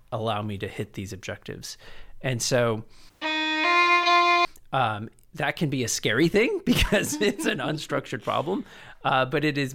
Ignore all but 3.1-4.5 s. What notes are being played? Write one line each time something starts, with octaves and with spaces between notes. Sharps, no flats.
D#4
F4
F4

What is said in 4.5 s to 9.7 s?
um, that can be a scary thing because it's an unstructured problem, uh, but it is